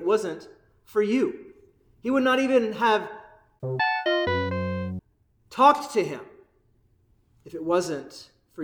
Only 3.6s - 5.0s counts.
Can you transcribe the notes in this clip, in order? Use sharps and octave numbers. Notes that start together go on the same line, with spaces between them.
C3
F#5 A5
F4 D#5
F#2 B4
C5